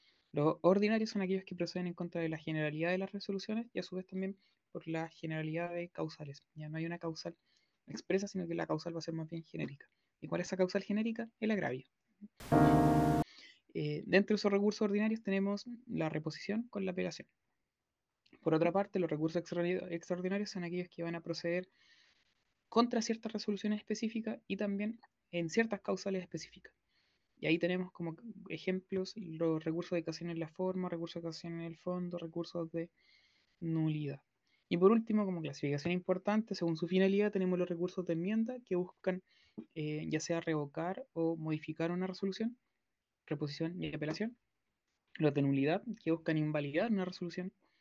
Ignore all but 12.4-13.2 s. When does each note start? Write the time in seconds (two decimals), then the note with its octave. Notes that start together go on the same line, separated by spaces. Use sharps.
12.52 D2 C3 D#3 A#3